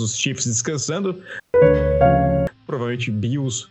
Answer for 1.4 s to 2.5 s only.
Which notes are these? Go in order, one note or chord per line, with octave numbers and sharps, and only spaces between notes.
B4
D2 C#5
C#3 F3 C#5 F5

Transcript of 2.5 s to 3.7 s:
provavelmente Bills